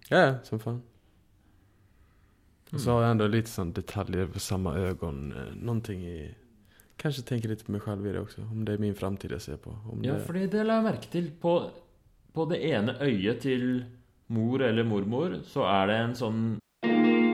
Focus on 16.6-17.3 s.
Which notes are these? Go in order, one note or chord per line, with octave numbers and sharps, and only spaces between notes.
D#3 G#3 A#3 F4
A#3